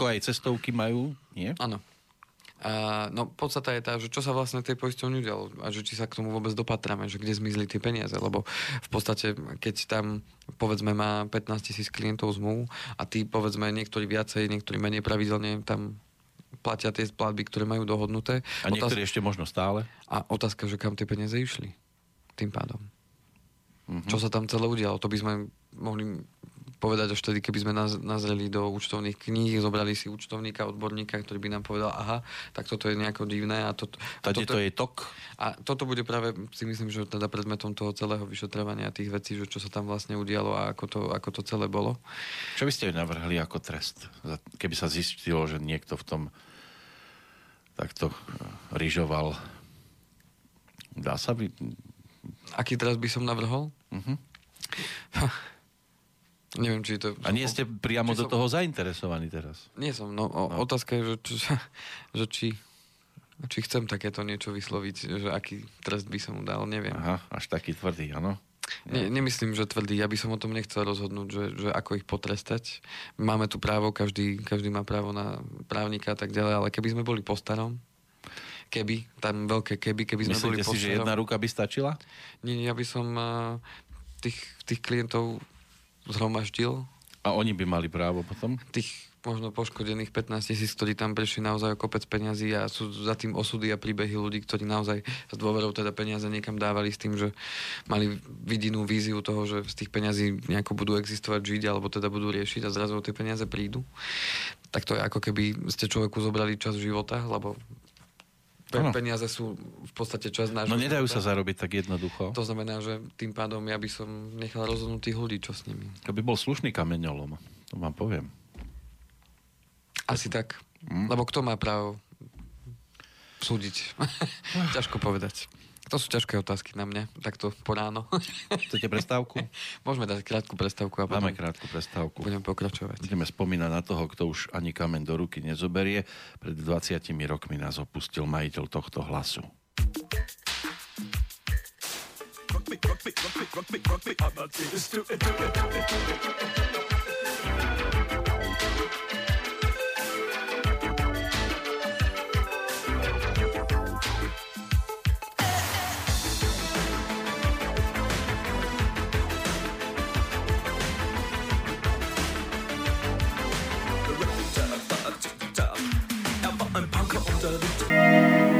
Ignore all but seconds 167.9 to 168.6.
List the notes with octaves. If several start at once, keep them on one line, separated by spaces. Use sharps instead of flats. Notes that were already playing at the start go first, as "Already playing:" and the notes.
Already playing: E3 G#3 B3 D#4 D#5 F5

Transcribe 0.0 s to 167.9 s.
ako aj cestovky majú, nie? Áno. A, no podstata je tá, že čo sa vlastne tej poisťovni udialo a že či sa k tomu vôbec dopatráme, že kde zmizli tie peniaze, lebo v podstate, keď tam povedzme má 15 tisíc klientov zmluv a tí povedzme niektorí viacej, niektorí menej pravidelne tam platia tie platby, ktoré majú dohodnuté. A niektorí Otáz... ešte možno stále. A otázka, že kam tie peniaze išli tým pádom. Mm-hmm. Čo sa tam celé udialo, to by sme mohli povedať až vtedy, keby sme nazreli do účtovných kníh, zobrali si účtovníka, odborníka, ktorý by nám povedal, aha, tak toto je nejako divné. A to, Tady to je tok? A toto bude práve, si myslím, že teda predmetom toho celého vyšetrovania tých vecí, že čo sa tam vlastne udialo a ako to, ako to celé bolo. Čo by ste navrhli ako trest? Keby sa zistilo, že niekto v tom takto eh, ryžoval. Dá sa by... Aký trest by som navrhol? Uh-huh. Neviem, či to... A nie ste priamo do som... toho zainteresovaní teraz? Nie som, no, no. otázka je, že, či, že či, či chcem takéto niečo vysloviť, že aký trest by som mu dal, neviem. Aha, až taký tvrdý, áno? Ne, nemyslím, že tvrdý. Ja by som o tom nechcel rozhodnúť, že, že ako ich potrestať. Máme tu právo, každý, každý má právo na právnika a tak ďalej, ale keby sme boli po starom, keby, tam veľké keby, keby sme Myslíte boli po si, že jedna ruka by stačila? Nie, ja by som uh, tých, tých klientov zhromaždil. A oni by mali právo potom? Tých možno poškodených 15 tisíc, ktorí tam prišli naozaj o kopec peňazí a sú za tým osudy a príbehy ľudí, ktorí naozaj s dôverou teda peniaze niekam dávali s tým, že mali vidinú víziu toho, že z tých peňazí nejako budú existovať, žiť alebo teda budú riešiť a zrazu tie peniaze prídu. Tak to je ako keby ste človeku zobrali čas života, lebo Pe- peniaze sú v podstate čas nášho No nedajú sa zarobiť tak jednoducho. To znamená, že tým pádom ja by som nechal rozhodnúť tých ľudí, čo s nimi. To by bol slušný kameňolom, to vám poviem. Asi tak. Mm. Lebo kto má právo súdiť? Ťažko povedať. To sú ťažké otázky na mňa, takto po ráno. Chcete prestávku? Môžeme dať krátku prestávku. A Dáme krátku prestávku. Budeme pokračovať. Budeme spomínať na toho, kto už ani kamen do ruky nezoberie. Pred 20 rokmi nás opustil majiteľ tohto hlasu. Rock me, rock me, rock me, rock me, rock me, I'm not it.